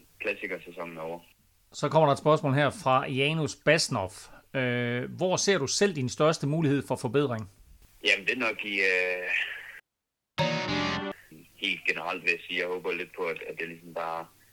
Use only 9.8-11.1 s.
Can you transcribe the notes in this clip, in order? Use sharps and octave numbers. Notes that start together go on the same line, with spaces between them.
D#3 E3 F#3 A#3 D#4 C#5 D5 A#5
F1 G3 G#3 C#4 D4 F#4